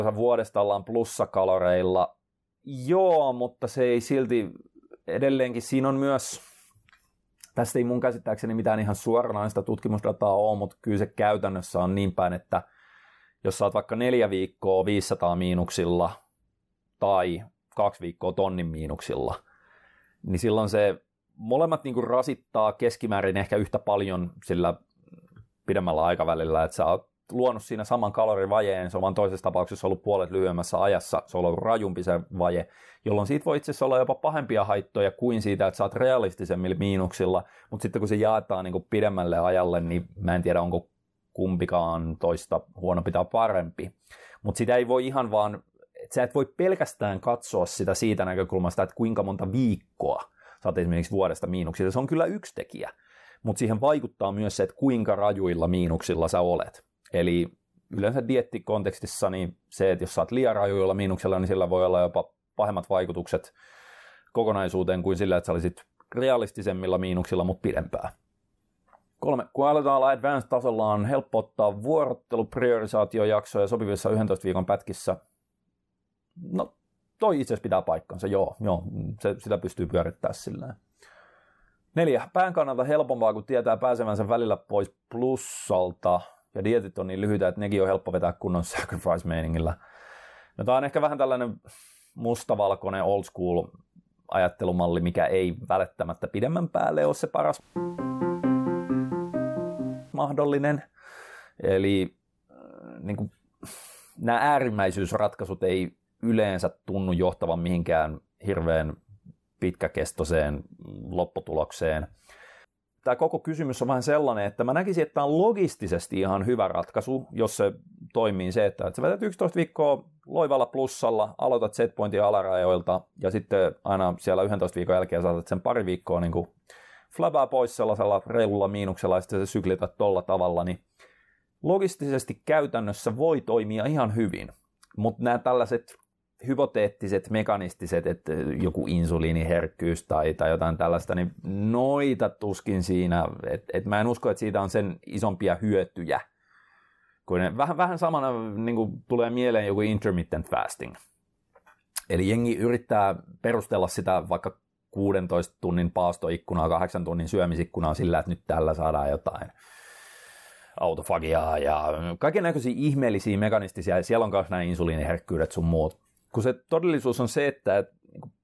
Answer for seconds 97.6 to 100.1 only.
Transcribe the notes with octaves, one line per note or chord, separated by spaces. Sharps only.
F3
C3 C4
F3
C3 C4
F3
C3
F3
C3 D#4
F3
C3